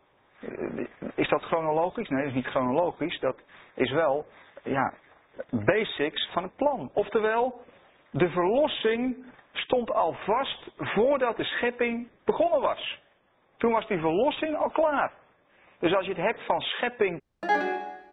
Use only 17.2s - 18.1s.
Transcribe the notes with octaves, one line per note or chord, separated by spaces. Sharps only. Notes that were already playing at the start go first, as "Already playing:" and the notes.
F4
G#4
D4
F#4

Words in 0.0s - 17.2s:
Is dat chronologisch? Nee, dat is niet chronologisch. Dat is wel ja, basics van het plan. Oftewel, de verlossing stond al vast voordat de schepping begonnen was. Toen was die verlossing al klaar. Dus als je het hebt van schepping